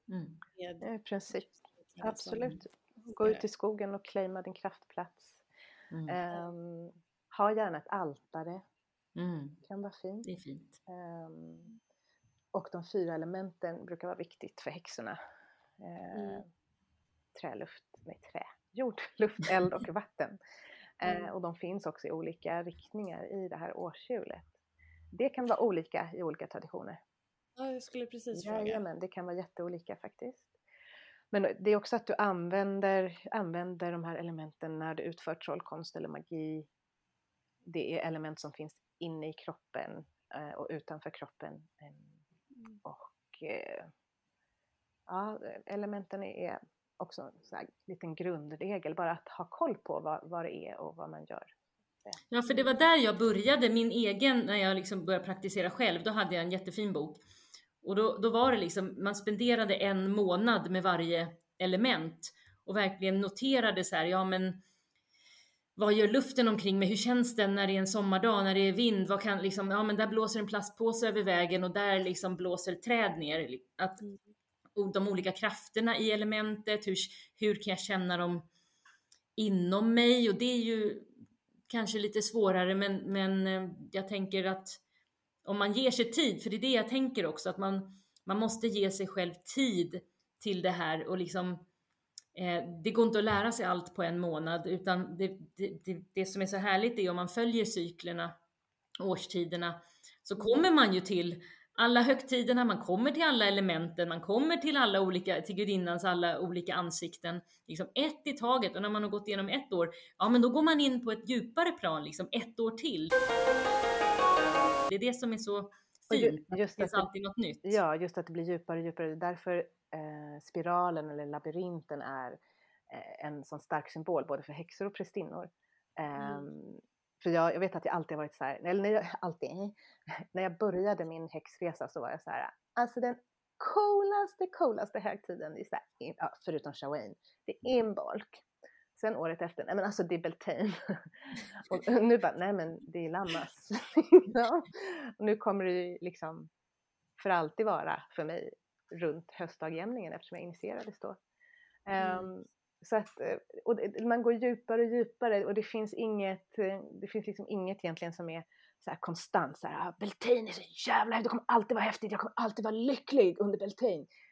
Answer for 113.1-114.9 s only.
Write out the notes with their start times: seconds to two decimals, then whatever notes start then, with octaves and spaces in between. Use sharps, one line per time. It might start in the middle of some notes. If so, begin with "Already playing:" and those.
113.11 C4 C5
113.29 A#3 A#4
113.47 C4 C5
113.64 G#3 G#4
113.83 A#3 A#4
114.01 G#3 G#4
114.18 F#3 F#4
114.37 D#3 D#4
114.55 C#3 C#4